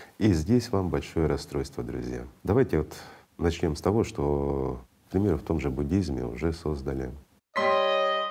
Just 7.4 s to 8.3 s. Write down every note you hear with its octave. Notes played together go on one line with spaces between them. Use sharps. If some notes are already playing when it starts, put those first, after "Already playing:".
G3 C#5 D#5 C6 B6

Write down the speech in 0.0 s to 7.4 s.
И здесь вам большое расстройство, друзья. Давайте вот начнем с того, что, к примеру, в том же буддизме уже создали